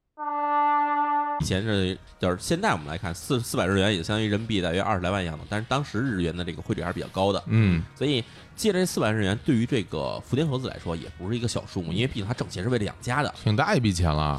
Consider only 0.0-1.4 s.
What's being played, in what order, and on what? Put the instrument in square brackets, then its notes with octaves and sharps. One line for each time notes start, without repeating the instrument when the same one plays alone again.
[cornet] D4